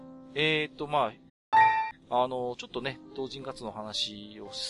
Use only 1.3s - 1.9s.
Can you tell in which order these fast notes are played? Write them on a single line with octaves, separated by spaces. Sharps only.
A5 A#6 D7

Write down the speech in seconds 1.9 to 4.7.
あ、あの、ちょっとね、同人活の話を